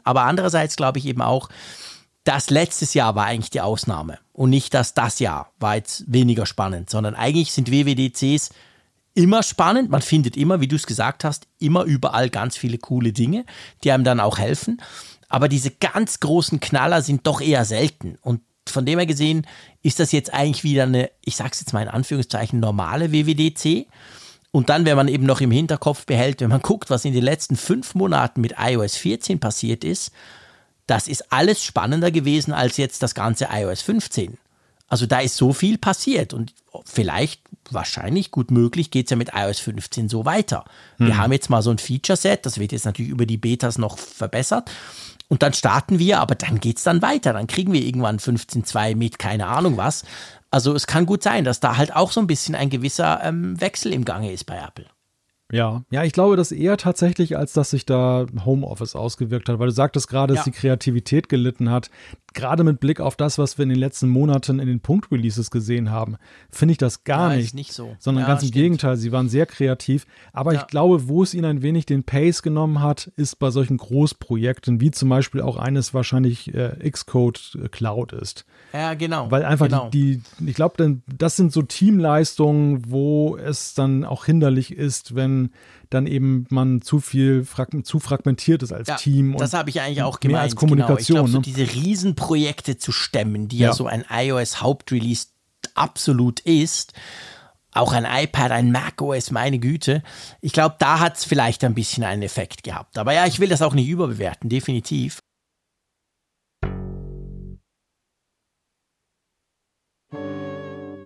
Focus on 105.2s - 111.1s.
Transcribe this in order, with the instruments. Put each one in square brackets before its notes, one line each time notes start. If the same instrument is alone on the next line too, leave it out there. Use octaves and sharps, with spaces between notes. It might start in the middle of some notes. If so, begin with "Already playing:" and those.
[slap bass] F#1 F#2
[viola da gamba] G2 C#4 [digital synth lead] D3 [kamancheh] C#5